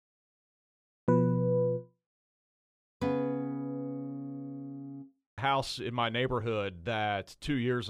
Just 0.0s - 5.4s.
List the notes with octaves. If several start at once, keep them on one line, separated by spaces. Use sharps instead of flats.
B2 F3 B4
C#3 B3 B4